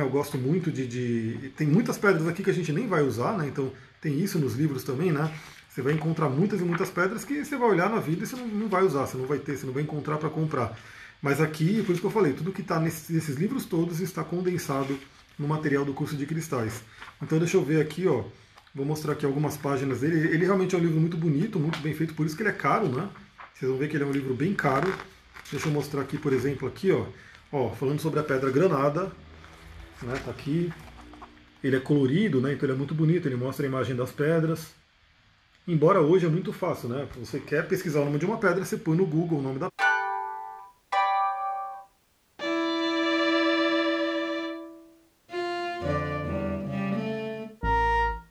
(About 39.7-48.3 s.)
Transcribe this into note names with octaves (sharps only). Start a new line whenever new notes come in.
G4 A4 B5 F#6
C#5 D5 G5 B5
E4 D5
F4
F2 D3 D5
E2 G3
C#3 G3
A3
A1 A#4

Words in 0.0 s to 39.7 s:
Eu gosto muito de, de, Tem muitas pedras aqui que a gente nem vai usar, né? então tem isso nos livros também. Né? Você vai encontrar muitas e muitas pedras que você vai olhar na vida e você não, não vai usar, você não vai ter, você não vai encontrar para comprar. Mas aqui, por isso que eu falei, tudo que está nesses, nesses, livros todos está condensado no material do curso de cristais. Então deixa eu ver aqui, ó. Vou mostrar aqui algumas páginas dele. Ele realmente é um livro muito bonito, muito bem feito, por isso que ele é caro, né? Vocês vão ver que ele é um livro bem caro. Deixa eu mostrar aqui, por exemplo, aqui, ó. Ó, falando sobre a pedra granada, né? Tá aqui. Ele é colorido, né? Então ele é muito bonito, ele mostra a imagem das pedras. Embora hoje é muito fácil, né? Você quer pesquisar o nome de uma pedra, você põe no Google o nome da